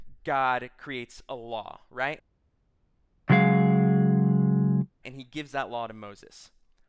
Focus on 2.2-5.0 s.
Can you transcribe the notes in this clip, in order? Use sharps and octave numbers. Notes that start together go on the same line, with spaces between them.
C#3 F#3 G#3 G#4 F5